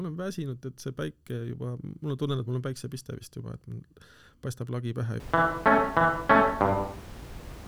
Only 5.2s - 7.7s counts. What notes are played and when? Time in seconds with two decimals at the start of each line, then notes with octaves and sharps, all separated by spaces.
5.34 E3
5.66 A3 C#4
5.97 E3
6.29 A3 C#4
6.61 G2